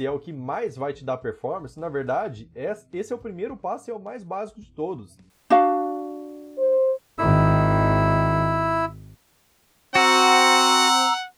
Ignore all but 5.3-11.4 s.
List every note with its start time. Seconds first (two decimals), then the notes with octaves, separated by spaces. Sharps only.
5.50 D4 F#4 F5
6.59 C5
7.18 G#1 D#3 E4 E6
9.95 C4 F#4 F#5 A#5 E6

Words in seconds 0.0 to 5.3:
é o que mais vai te dar performance, na verdade, esse é o primeiro passo e é o mais básico de todos.